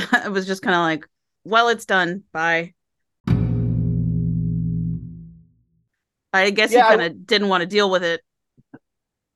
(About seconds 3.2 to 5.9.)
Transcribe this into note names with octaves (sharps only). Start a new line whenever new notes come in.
A#1 E2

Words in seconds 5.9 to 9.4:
I guess Yeah, he kind of didn't want to deal with it.